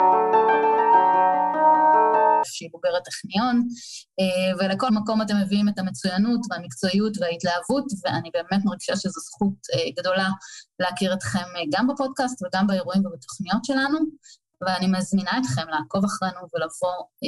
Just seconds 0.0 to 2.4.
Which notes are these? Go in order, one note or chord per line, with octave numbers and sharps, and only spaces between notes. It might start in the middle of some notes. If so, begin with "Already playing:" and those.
Already playing: F#3 D4
A3
A3 A5
D4 G5
A5
D4
A#5
F#3 G5
F#3
D4
D#4
D#4
A3
D#4 A5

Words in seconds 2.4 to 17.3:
שהיא בוגרת טכניון, אה, ולכל מקום אתם מביאים את המצוינות והמקצועיות וההתלהבות, ואני באמת מרגישה שזו זכות אה, גדולה להכיר אתכם גם בפודקאסט וגם באירועים ובתוכניות שלנו, ואני מזמינה אתכם לעקוב אחרינו ולבוא